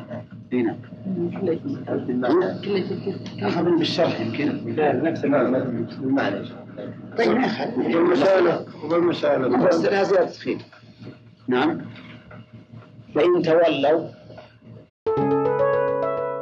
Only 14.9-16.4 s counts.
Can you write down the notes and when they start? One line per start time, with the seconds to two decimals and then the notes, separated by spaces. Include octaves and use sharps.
15.07 A4
15.17 C#3 G#3 G#4
15.31 A4
15.45 B4
15.59 C#5
15.73 B4
15.88 B4
16.03 E5
16.17 B4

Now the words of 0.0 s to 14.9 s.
هنا. أخذ بالشرح يمكن. نفس المعنى طيب أخذ والمسألة والمسألة بس زيادة خير نعم. فإن تولوا